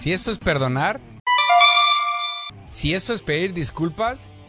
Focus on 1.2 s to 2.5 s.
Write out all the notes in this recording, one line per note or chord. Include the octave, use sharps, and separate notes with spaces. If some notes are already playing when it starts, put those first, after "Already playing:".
B5
D6
F5
D6